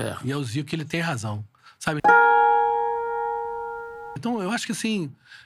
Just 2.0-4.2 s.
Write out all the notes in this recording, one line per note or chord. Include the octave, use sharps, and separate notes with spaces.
A#4 G#5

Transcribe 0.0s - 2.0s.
É. E é o Zico que ele tem razão. Sabe?